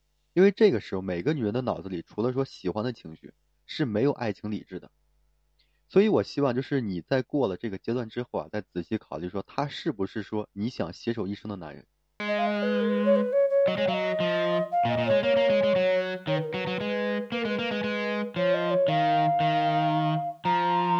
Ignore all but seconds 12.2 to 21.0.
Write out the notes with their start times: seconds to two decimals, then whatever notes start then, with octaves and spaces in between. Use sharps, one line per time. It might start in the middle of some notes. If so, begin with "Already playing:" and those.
Already playing: G#3
12.28 D#5
12.39 F5
12.46 D#5
12.63 B4
12.81 A#4
12.89 B4
13.05 C#5
13.16 B4
13.33 C#5
13.50 C#5
13.68 F#3 D#5
13.78 G#3 C#5
13.88 F#3 F5
13.94 D#5
14.20 F3
14.72 F5
14.85 A#2
14.89 D#5
14.98 A#2
15.07 G#3 C#5
15.23 A#3 C#5
15.37 A#3
15.50 G#3
15.63 G#3
15.76 F#3
16.27 D#3 C#5
16.36 B4
16.44 A#4
16.52 F#3 B4
16.67 F#3
16.81 G#3
17.32 A#3 B4
17.41 A#4
17.45 G#3 B4
17.59 A#3
17.71 G#3
17.84 G#3
18.36 F3 C#5
18.54 D#5
18.71 C#5
18.88 D#3 F5
19.40 D#3
20.45 F3 A#5